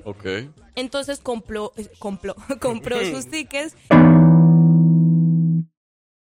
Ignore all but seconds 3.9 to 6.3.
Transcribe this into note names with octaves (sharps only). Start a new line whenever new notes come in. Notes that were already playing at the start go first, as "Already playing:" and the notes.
E3 B3 D#4 C#5 D5